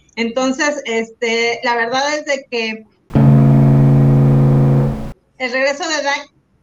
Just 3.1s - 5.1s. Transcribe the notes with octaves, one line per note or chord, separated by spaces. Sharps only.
C#3 A3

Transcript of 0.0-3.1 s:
Entonces, este, la verdad es de que